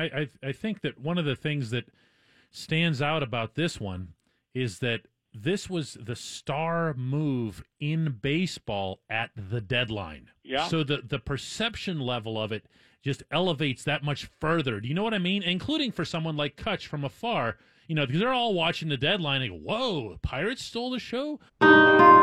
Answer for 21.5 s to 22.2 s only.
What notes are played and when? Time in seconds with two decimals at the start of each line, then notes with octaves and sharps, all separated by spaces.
21.61 G2 D#4
21.87 G3
21.99 F4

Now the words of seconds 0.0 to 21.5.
I, I I think that one of the things that stands out about this one is that this was the star move in baseball at the deadline. Yeah. So the the perception level of it just elevates that much further. Do you know what I mean? Including for someone like Kutch from afar, you know, because they're all watching the deadline and go, "Whoa, Pirates stole the show.